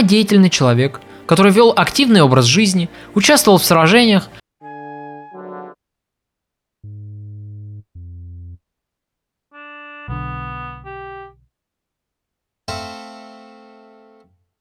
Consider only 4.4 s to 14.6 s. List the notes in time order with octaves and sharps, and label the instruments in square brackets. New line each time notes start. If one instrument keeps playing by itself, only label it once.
[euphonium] D3 [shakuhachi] G#5
[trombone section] G#1 G2 D3 [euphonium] F#3
[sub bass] G#2
F2
[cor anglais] D4
[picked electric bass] B1 D3 [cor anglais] B3
[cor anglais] G4
[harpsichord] A3 C4 A4 C5 E5 F5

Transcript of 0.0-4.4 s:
деятельный человек, который вел активный образ жизни, участвовал в сражениях,